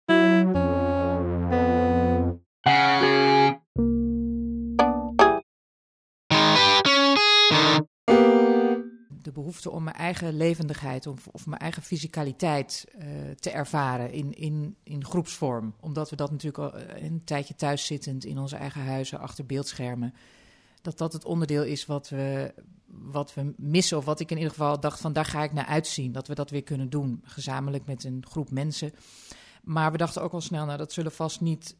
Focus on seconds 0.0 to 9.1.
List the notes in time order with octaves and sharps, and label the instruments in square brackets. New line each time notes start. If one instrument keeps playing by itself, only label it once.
[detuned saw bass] F#3 [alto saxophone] E4
[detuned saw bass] F2 [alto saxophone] C#4
[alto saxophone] B3
[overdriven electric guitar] C#3 [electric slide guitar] F#5
[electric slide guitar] F#4 G#4
[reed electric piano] C2 A#3
[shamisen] B3 D4 D5
E3 G3 G#4
[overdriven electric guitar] D#3 G#3
G4 B4
C#4
G#4
D3 D#3
[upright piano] A#3 B3 G4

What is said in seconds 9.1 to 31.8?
de behoefte om mijn eigen levendigheid of, of mijn eigen fysicaliteit uh, te ervaren in, in, in groepsvorm. Omdat we dat natuurlijk al een tijdje thuis zittend in onze eigen huizen achter beeldschermen. Dat dat het onderdeel is wat we, wat we missen. Of wat ik in ieder geval dacht van daar ga ik naar uitzien. Dat we dat weer kunnen doen. Gezamenlijk met een groep mensen. Maar we dachten ook al snel, nou, dat zullen vast niet,